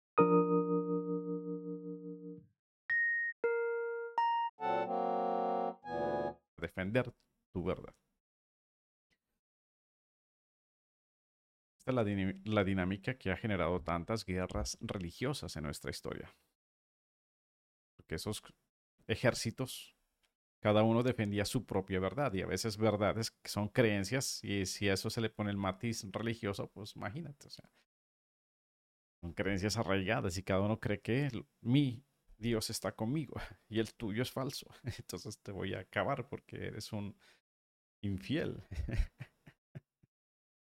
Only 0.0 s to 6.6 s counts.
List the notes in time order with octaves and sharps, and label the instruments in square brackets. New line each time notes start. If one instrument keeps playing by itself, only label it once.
[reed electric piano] F3 D4 A#4 D#6
[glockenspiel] A#6
[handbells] A#4
A#5
[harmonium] A#2 F#3 C4 A4 F#5 A5
F#3 A#3 C4
D2 A#2 E3 B3 G#5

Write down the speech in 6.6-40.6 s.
defender tu verdad. Esta es la, la dinámica que ha generado tantas guerras religiosas en nuestra historia. Porque esos ejércitos cada uno defendía su propia verdad y a veces verdades que son creencias y si a eso se le pone el matiz religioso, pues imagínate, son creencias arraigadas y cada uno cree que mi Dios está conmigo y el tuyo es falso. Entonces te voy a acabar porque eres un infiel.